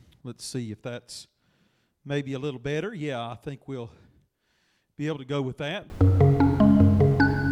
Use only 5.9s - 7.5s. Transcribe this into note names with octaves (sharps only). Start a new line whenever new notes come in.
F#2
C#3
C#4
G#3
F#2
C#3
C#4 F#6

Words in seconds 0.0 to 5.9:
let's see if that's maybe a little better. Yeah, I think we'll be able to go with that.